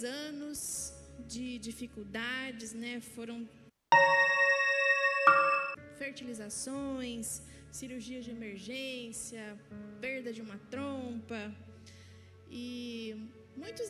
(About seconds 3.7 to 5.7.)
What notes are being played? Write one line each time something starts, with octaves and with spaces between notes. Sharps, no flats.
C#5 A#5 A#6 E7
D6 F6